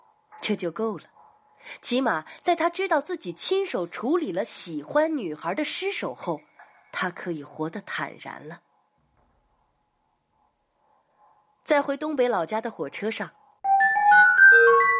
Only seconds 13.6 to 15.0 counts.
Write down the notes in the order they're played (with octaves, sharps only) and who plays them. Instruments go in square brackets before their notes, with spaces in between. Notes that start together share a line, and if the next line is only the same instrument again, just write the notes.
[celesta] G5
A6
G#5
F#6
F6
G6
A#4
C#6
B6